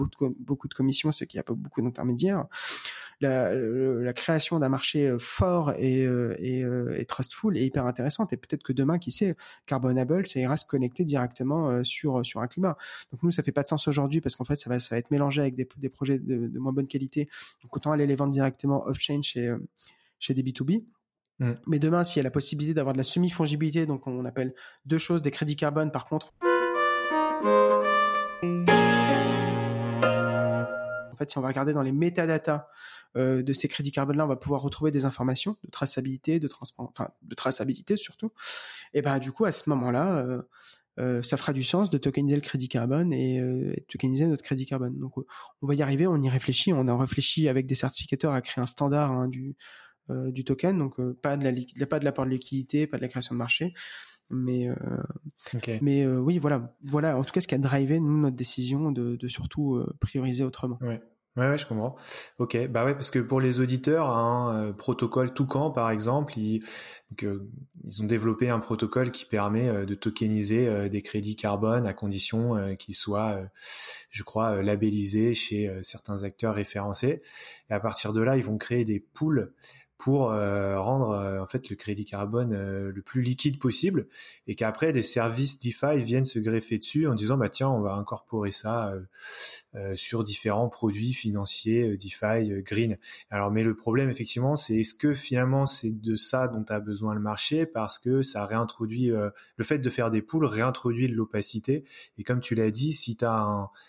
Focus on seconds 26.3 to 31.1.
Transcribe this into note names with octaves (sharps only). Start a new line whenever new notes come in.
F4 B4
D5
D#4
G#3 C5
D5
F3
A#2 A#3 C#4 G#4 A#4
C#4 G4
F4 C5 D#5 F6